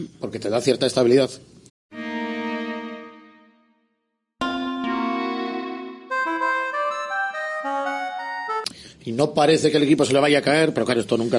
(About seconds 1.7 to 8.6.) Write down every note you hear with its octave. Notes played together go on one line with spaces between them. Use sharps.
A3 A#3 D#4
C4 F4
A#3 E4 F#4
C5
E4
C5
D5
E6
G5
D#5
C#4
F#5
A#5
A4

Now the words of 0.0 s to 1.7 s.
porque te da cierta estabilidad.